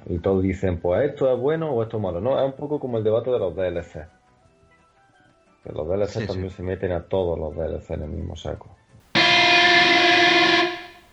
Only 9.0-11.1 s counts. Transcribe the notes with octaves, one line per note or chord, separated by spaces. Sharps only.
E4 F4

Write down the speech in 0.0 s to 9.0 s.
Y todos dicen, pues esto es bueno o esto es malo. No, es un poco como el debate de los DLC. Que los DLC también se meten a todos los DLC en el mismo saco.